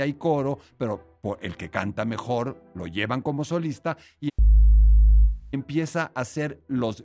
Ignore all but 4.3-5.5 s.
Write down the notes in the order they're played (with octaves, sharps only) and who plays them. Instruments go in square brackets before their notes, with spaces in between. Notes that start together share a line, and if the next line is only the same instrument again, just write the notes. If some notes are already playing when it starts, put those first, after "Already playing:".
[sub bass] G#1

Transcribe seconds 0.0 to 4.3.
hay coro, pero el que canta mejor lo llevan como solista y